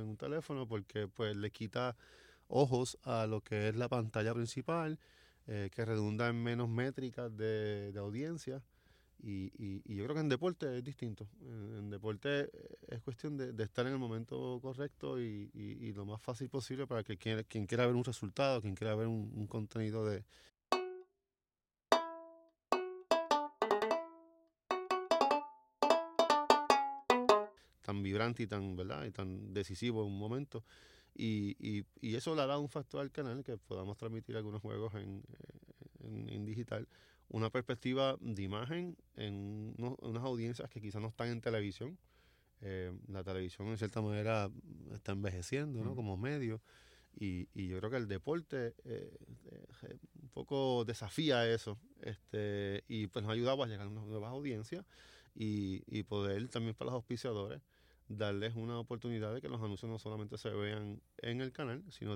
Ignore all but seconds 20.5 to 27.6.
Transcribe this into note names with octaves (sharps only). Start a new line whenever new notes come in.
F#4
E4
F#4
E4
D4
A3
G#3
A3
E4
F#4
F#4
E4
C#4
D4
D4
E4
E4
D4
D4
C#4
B3
G#3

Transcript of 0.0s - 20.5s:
en un teléfono porque pues le quita ojos a lo que es la pantalla principal, eh, que redunda en menos métricas de, de audiencia. Y, y, y yo creo que en deporte es distinto. En, en deporte eh, es cuestión de, de estar en el momento correcto y, y- lo más fácil posible para que quien, quien quiera ver un resultado, quien quiera ver un, un contenido de,